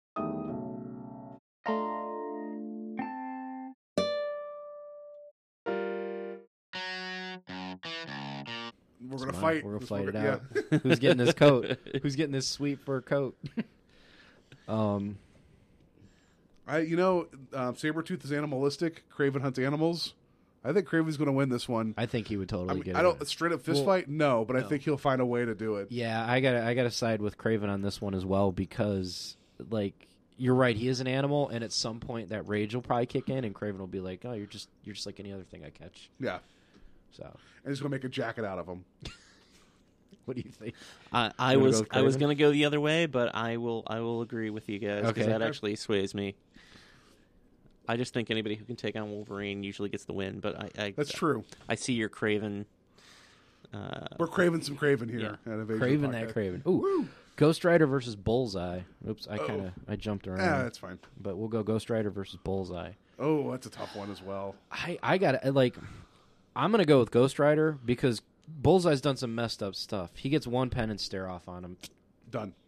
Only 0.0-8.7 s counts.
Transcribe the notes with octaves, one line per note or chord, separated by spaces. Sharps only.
E2 D#3 G3 A3 D#4 D#6
B1 C#3 A3
A3 D4 F4 D#5 A#5 C6
C4 A5
D5
G3 F4 A#4
F#3
F#2
E3
C#2
A#2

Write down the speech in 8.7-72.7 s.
we're gonna "Fine, fight. we're gonna This fight it out. yeah. Who's getting this coat? Who's getting this sweet fur coat? um, I, you know, um, Sabretooth is animalistic. Kraven hunts animals. I think Kraven's going to win this one. I think he would I, totally mean, get. I don't straight up fist Well, fight. No, but I think he'll find a way to do it. Yeah, I got I got to side with Kraven on this one as well because like you're right, he is an animal, and at some point that rage will probably kick in, and Kraven will be like, "Oh, you're just you're just like any other thing I catch." Yeah, So, and he's going to make a jacket out of him. what do you think? I, I You wanna was go with I was Kraven? going to go the other way, but I will I will agree with you guys because Okay. that actually sways me. I just think anybody who can take on Wolverine usually gets the win, but I, I That's true. I see your Kraven. Uh, We're craving some Kraven here Yeah. at Invasion Craven Podcast. that Kraven. Ooh, Ghost Rider versus Bullseye. Oops, I kind of I jumped around. Yeah, that's fine. But we'll go Ghost Rider versus Bullseye. Oh, that's a tough one as well. I I got to like I'm gonna go with Ghost Rider because Bullseye's done some messed up stuff. He gets one penance stare off on him. Done.